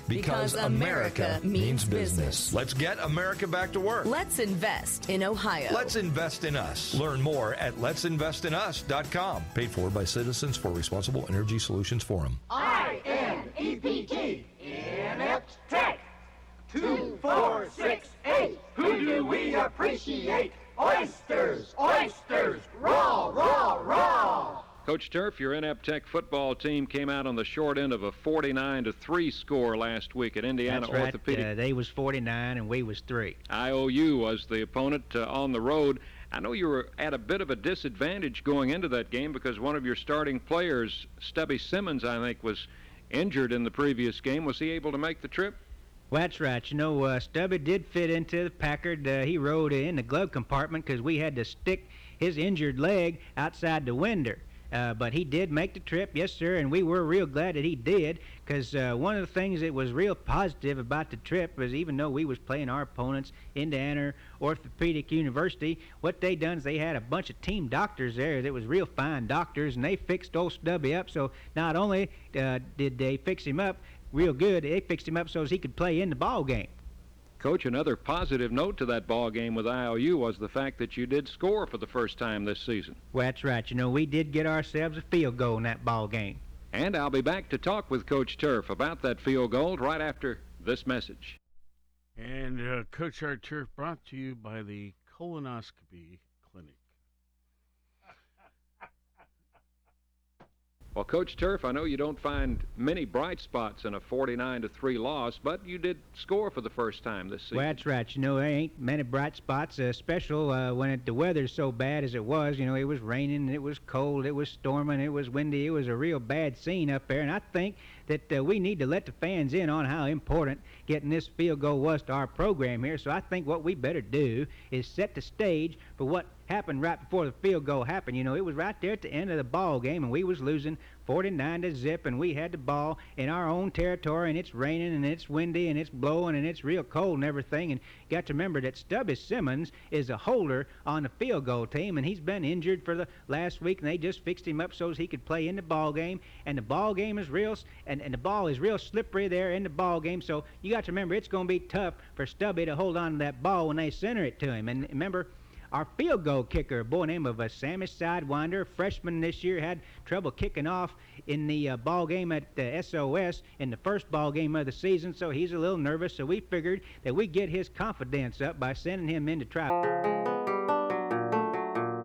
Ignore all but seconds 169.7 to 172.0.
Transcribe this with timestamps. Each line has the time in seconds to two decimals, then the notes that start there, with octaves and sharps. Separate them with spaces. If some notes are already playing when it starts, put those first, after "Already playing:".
Already playing: F3
169.83 C#3
170.04 G#3
170.26 B3
170.47 G3
170.68 D4
170.90 F#3
171.11 A#2
171.32 A3
171.53 F#3
171.75 A#2